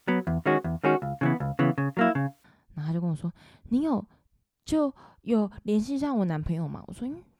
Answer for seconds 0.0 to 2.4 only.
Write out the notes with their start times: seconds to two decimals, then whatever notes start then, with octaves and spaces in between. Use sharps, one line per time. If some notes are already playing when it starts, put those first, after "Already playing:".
0.08 F#3 B3
0.27 E2
0.46 D#3 G#3 C#4 F#4
0.64 E2
0.84 D#3 G#3 C#4 F#4
1.02 C#2
1.21 C#3 E3 B3
1.40 C#2
1.59 C#3 E3 B3
1.78 C#3
1.97 F#3 A#3 E4
2.15 C#3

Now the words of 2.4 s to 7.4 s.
然后他就跟我说：“你有就有联系上我男朋友吗？”我说：“嗯，